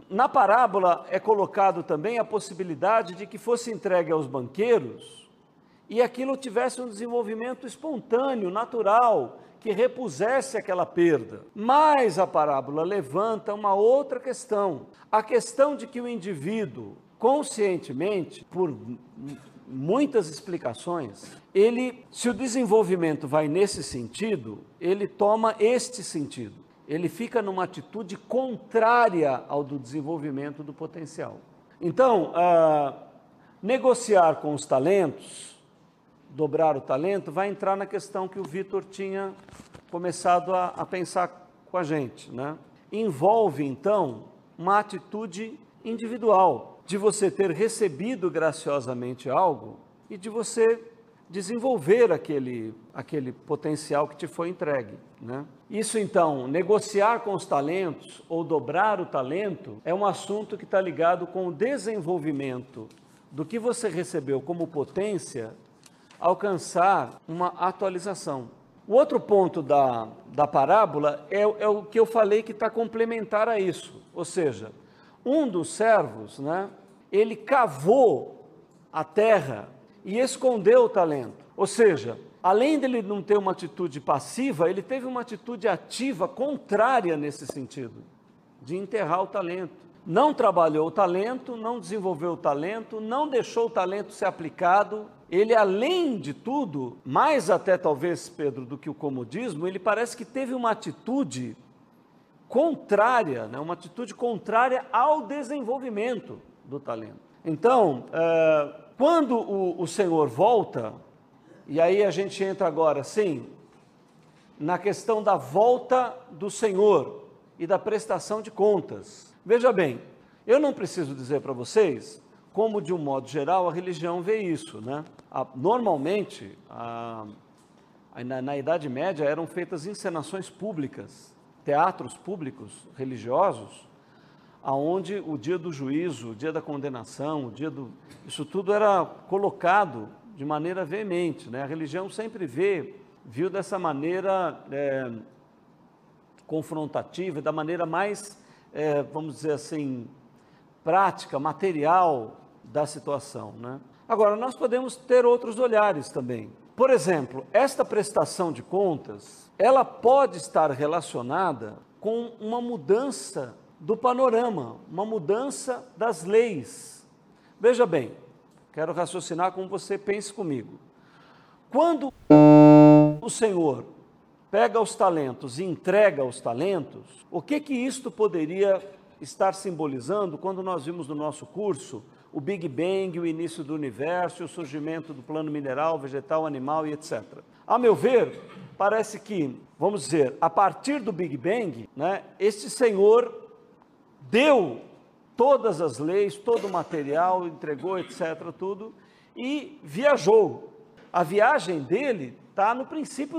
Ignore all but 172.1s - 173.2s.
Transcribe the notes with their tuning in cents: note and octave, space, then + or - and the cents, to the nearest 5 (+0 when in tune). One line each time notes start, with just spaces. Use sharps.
D3 +35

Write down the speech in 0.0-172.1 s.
Na parábola é colocado também a possibilidade de que fosse entregue aos banqueiros e aquilo tivesse um desenvolvimento espontâneo, natural, que repusesse aquela perda. Mas a parábola levanta uma outra questão, a questão de que o indivíduo conscientemente, por muitas explicações, ele, se o desenvolvimento vai nesse sentido, ele toma este sentido. Ele fica numa atitude contrária ao do desenvolvimento do potencial. Então, uh, negociar com os talentos, dobrar o talento, vai entrar na questão que o Vitor tinha começado a, a pensar com a gente. Né? Envolve, então, uma atitude individual de você ter recebido graciosamente algo e de você desenvolver aquele, aquele potencial que te foi entregue. Né? Isso então, negociar com os talentos ou dobrar o talento é um assunto que está ligado com o desenvolvimento do que você recebeu como potência alcançar uma atualização. O outro ponto da, da parábola é, é o que eu falei que está complementar a isso, ou seja, um dos servos, né, ele cavou a terra e escondeu o talento. Ou seja, além dele não ter uma atitude passiva, ele teve uma atitude ativa contrária nesse sentido, de enterrar o talento. Não trabalhou o talento, não desenvolveu o talento, não deixou o talento ser aplicado. Ele, além de tudo, mais até talvez, Pedro, do que o comodismo, ele parece que teve uma atitude contrária, né? uma atitude contrária ao desenvolvimento do talento. Então, é, quando o, o Senhor volta, e aí a gente entra agora, sim, na questão da volta do Senhor e da prestação de contas. Veja bem, eu não preciso dizer para vocês como, de um modo geral, a religião vê isso. Né? A, normalmente, a, a, na, na Idade Média, eram feitas encenações públicas teatros públicos religiosos, aonde o dia do juízo, o dia da condenação, o dia do isso tudo era colocado de maneira veemente, né? A religião sempre vê, viu dessa maneira é, confrontativa, da maneira mais, é, vamos dizer assim, prática, material da situação, né? Agora nós podemos ter outros olhares também. Por exemplo, esta prestação de contas ela pode estar relacionada com uma mudança do panorama, uma mudança das leis. Veja bem, quero raciocinar como você pense comigo. quando